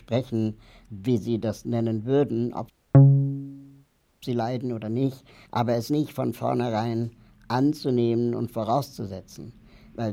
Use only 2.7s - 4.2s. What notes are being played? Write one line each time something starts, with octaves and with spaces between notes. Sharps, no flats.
C#3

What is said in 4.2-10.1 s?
sie leiden oder nicht, aber es nicht von vornherein anzunehmen und vorauszusetzen. Weil